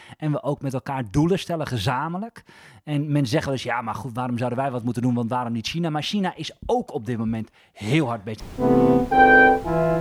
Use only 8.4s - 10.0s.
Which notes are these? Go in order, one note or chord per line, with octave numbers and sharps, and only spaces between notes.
C3 E3 A3 B3
G#1 C#2 C4 A4 B4 G5
E3 E4 F4 E5 G#5